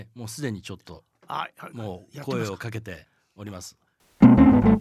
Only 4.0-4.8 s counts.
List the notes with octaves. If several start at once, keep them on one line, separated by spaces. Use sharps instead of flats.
B2 G#3 A#3 C4
D#2 A3 C4 C#4
D#1 G#2 B3
G#1 G3 A3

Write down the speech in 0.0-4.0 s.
ええもうすでにちょっとあもう声をかけております。